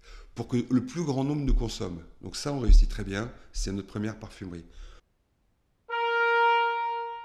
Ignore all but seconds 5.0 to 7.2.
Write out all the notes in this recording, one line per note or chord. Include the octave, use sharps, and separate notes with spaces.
A#4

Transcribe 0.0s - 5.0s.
Pour que le plus grand nombre nous consomme. Donc ça, on réussit très bien. C'est notre première parfumerie.